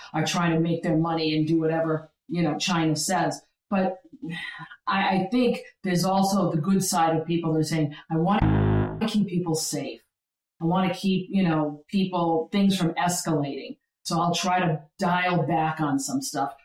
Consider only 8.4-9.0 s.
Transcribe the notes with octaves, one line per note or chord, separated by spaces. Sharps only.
G#1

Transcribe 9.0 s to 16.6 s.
to keep people safe. I want to keep, you know, people, things from escalating. So I'll try to dial back on some stuff.